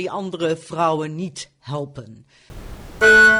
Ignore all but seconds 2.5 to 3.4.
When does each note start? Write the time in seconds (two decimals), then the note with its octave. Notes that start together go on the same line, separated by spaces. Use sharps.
3.02 A3 F#6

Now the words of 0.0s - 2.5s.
die andere vrouwen niet helpen.